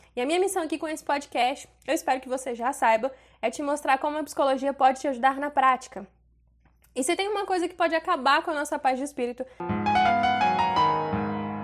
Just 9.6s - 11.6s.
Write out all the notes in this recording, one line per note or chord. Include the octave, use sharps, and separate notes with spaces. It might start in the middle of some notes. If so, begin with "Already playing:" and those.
Already playing: F3 B3
G#2
G#5
F#5
B3 F5
F#5
F#3 G#5
A#5
D#3 B5
G#2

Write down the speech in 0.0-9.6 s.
E a minha missão aqui com esse podcast, eu espero que você já saiba, é te mostrar como a psicologia pode te ajudar na prática. E se tem uma coisa que pode acabar com a nossa paz de espírito,